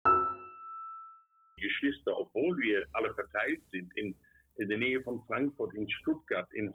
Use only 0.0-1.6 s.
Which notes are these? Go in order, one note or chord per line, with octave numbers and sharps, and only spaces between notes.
E6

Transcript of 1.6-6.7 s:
Geschwistern, obwohl wir alle verteilt sind in, in der Nähe von Frankfurt, in Stuttgart, in